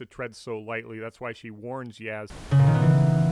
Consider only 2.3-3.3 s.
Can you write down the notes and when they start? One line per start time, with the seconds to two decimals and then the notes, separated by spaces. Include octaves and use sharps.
2.51 C#3
2.59 A#2
2.66 D#3
2.74 B3
2.82 E3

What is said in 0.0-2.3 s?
to tread so lightly. That's why she warns Yaz